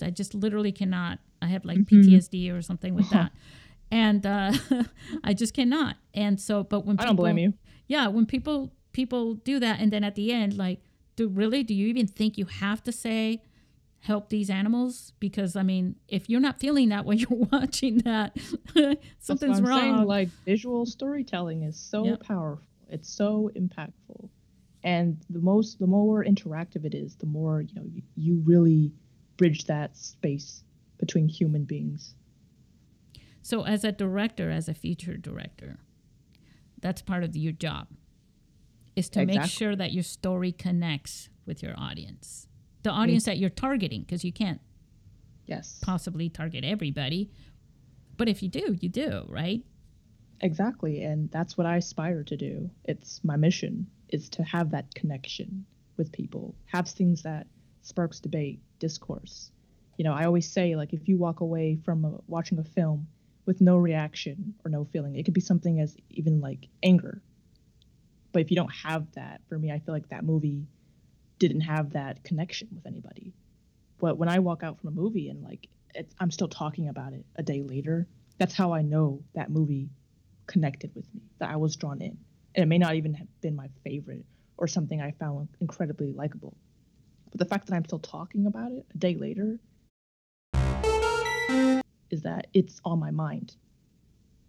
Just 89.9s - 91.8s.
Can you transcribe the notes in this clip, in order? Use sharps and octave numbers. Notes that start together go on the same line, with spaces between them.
C2
A4
A#4
B6
C4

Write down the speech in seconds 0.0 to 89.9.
i just literally cannot i have like mm-hmm. ptsd or something with that and uh, I just cannot. And so, but when people, I don't blame you. Yeah, when people people do that and then at the end like do really do you even think you have to say help these animals because i mean if you're not feeling that when you're watching that something's wrong saying. like visual storytelling is so yep. powerful it's so impactful and the most the more interactive it is the more you know you, you really bridge that space between human beings. So as a director as a feature director that's part of your job is to exactly. make sure that your story connects with your audience. The audience that you're targeting because you can't yes. possibly target everybody but if you do you do right? Exactly and that's what i aspire to do. It's my mission is to have that connection with people have things that sparks debate discourse you know i always say like if you walk away from a, watching a film with no reaction or no feeling it could be something as even like anger but if you don't have that for me i feel like that movie didn't have that connection with anybody. But when I walk out from a movie and like I'm still talking about it a day later, that's how I know that movie connected with me, that I was drawn in. And it may not even have been my favorite or something I found incredibly likable. But the fact that I'm still talking about it a day later